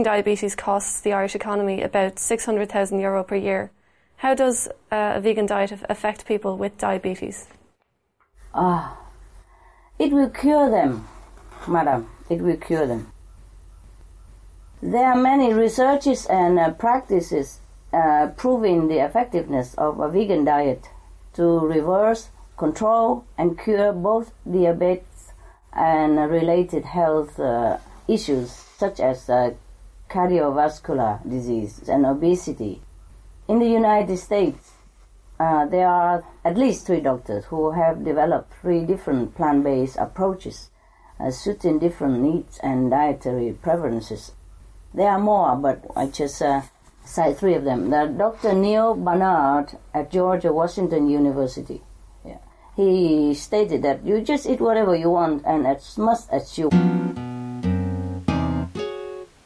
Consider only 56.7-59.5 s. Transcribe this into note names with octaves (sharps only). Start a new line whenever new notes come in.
F3 F#3 B3 C#4 D4
B2
F#2 C4
E2 C3 C4 D#4 D5 G#5
F#4 G#4 C#5